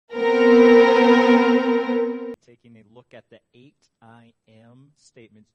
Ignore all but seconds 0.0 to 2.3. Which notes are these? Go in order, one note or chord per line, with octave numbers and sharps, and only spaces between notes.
B3 C4 A#4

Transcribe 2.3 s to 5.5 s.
taking a look at the eight I Am statements